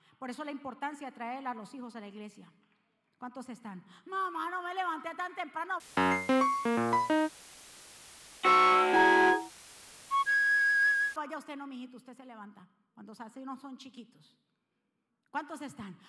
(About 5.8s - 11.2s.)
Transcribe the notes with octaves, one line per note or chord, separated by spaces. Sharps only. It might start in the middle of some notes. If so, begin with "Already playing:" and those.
F#2
C7
C4
C#6
A#3
A#2
B5
D#4
F#4 C5 C#6 E6
E4 G#4 F#5 G#5 A#5
C#6
G#6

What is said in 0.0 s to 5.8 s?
Por eso la importancia de traer a los hijos a la iglesia. ¿Cuántos están? Mamá, no me levanté tan temprano.